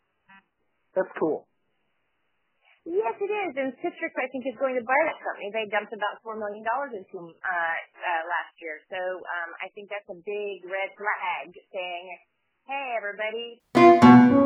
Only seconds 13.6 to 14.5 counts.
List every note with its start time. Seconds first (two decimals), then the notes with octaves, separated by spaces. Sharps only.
13.75 B3 F4
14.02 B2 B3
14.30 C#4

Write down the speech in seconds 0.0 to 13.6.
That's cool. Yes, it is. And Citrix, I think, is going to buy that company. They dumped about $4 million into them uh, uh, last year. So um, I think that's a big red flag saying, hey, everybody,